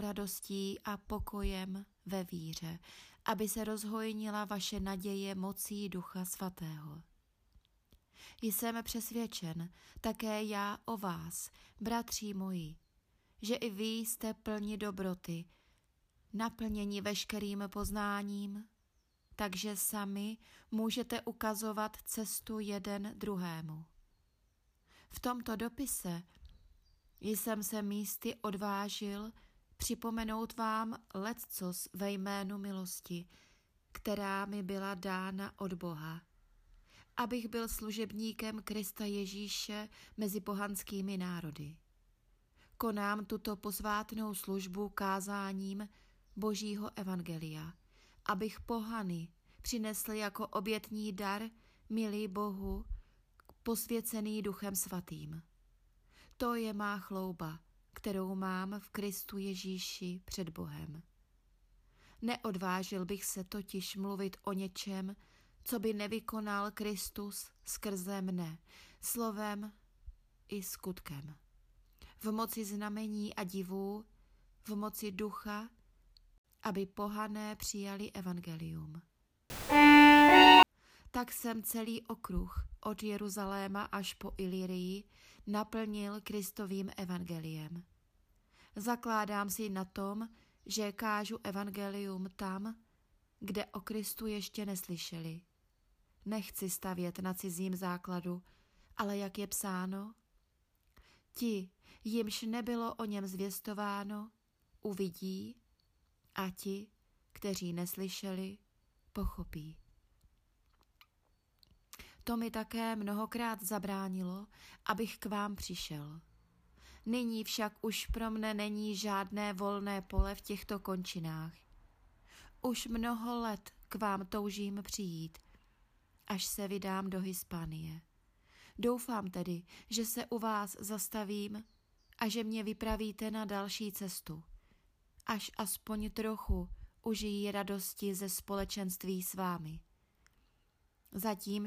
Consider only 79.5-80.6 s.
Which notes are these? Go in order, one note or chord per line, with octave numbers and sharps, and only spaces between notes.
D4
F#4 A#5